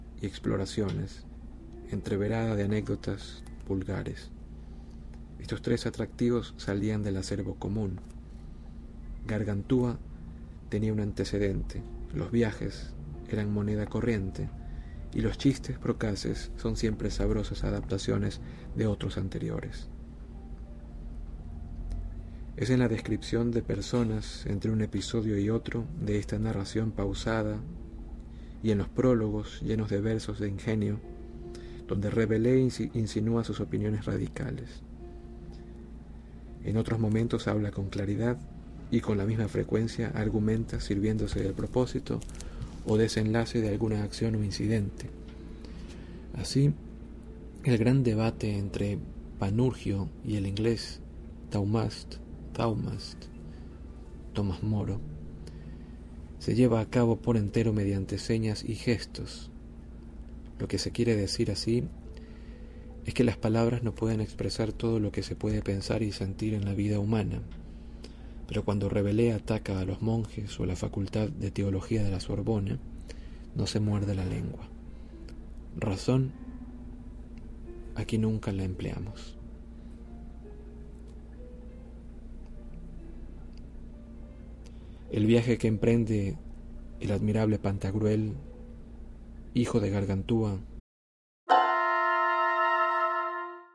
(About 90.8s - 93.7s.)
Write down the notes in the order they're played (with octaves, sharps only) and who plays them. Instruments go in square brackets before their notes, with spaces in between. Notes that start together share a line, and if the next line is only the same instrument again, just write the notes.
[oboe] F4 [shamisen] C5 F#5 A5 [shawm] E5 [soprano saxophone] A#5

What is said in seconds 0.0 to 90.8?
y exploraciones, entreverada de anécdotas vulgares. Estos tres atractivos salían del acervo común. Gargantúa tenía un antecedente, los viajes eran moneda corriente, y los chistes procaces son siempre sabrosas adaptaciones de otros anteriores. Es en la descripción de personas entre un episodio y otro de esta narración pausada y en los prólogos llenos de versos de ingenio, donde Rabelais insinúa sus opiniones radicales. En otros momentos habla con claridad y con la misma frecuencia argumenta sirviéndose del propósito o desenlace de alguna acción o incidente. Así, el gran debate entre Panurgio y el inglés Taumast Taumast, Tomás Moro, se lleva a cabo por entero mediante señas y gestos. Lo que se quiere decir así es que las palabras no pueden expresar todo lo que se puede pensar y sentir en la vida humana, pero cuando Rebelé ataca a los monjes o la facultad de teología de la Sorbona, no se muerde la lengua. Razón, aquí nunca la empleamos. El viaje que emprende el admirable Pantagruel, hijo de Gargantúa